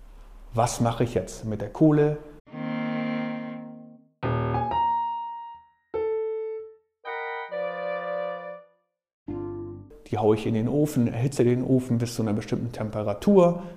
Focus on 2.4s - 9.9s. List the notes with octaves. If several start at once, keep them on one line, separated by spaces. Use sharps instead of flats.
D#3 A#3 C4
D#1
G#5
A#5
A4
A#4 D#5 F#5 G5 B5
F3 B4 D5
G1 C3 C4 D4 F4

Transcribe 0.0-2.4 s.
was mache ich jetzt mit der Kohle?